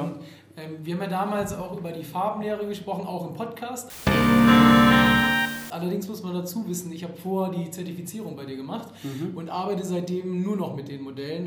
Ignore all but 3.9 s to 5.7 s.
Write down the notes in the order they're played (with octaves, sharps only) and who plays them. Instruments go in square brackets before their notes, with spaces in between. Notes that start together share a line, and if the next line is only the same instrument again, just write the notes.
[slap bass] C2 G#2 [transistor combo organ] D#3 D4 [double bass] A#3
[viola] D3 C4
[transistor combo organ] G5 A#5